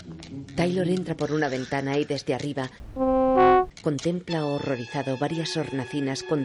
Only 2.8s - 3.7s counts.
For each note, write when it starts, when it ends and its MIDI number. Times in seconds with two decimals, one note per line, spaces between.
2.97 3.54 60
3.37 3.59 66